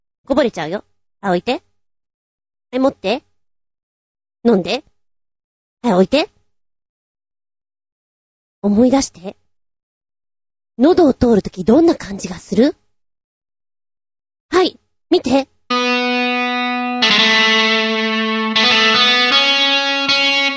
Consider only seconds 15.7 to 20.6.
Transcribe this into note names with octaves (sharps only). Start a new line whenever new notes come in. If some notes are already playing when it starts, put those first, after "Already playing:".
Already playing: B3
A3
G#3
A3
A3
B3
A3
B3
C#4
C#4